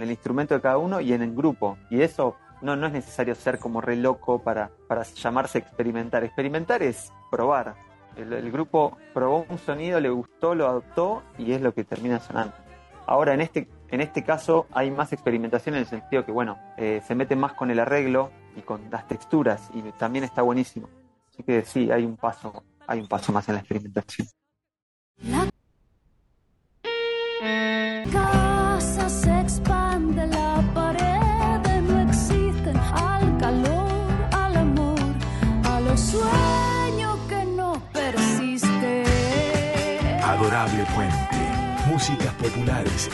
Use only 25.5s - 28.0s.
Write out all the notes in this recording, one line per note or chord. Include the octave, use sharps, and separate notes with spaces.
A#4
A3 A#6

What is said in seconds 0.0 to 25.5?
el instrumento de cada uno y en el grupo. Y eso no, no es necesario ser como re loco para, para llamarse experimentar. Experimentar es probar, el, grupo probó un sonido, le gustó, lo adoptó y es lo que termina sonando. Ahora, en este, en este caso hay más experimentación en el sentido que, bueno, eh, se mete más con el arreglo y con las texturas y también está buenísimo. Así que sí, hay un paso, hay un paso más en la experimentación. La